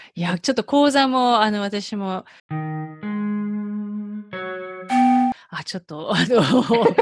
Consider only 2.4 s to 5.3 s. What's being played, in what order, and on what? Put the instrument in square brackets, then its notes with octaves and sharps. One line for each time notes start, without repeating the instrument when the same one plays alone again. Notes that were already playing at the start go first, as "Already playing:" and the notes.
[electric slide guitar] D#3
G#3
F#3 C#5
[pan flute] B3 [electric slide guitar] G5